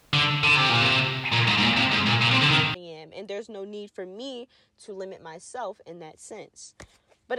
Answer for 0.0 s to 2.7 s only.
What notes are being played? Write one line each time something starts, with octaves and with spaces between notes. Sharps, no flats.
D3
D3
C3
A#2
C3
A#2
G#2
G#2
A#2
C3
G#2
A#2
A#2
C3
D3
D#3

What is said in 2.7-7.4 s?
am and there's no need for me to limit myself in that sense. But